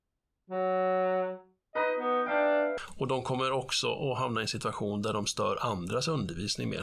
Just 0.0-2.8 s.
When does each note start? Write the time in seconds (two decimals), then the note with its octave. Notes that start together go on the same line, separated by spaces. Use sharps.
0.50 F#3
1.75 D#4 B4 D#5
1.99 B3
2.26 D4 E5 F5 G5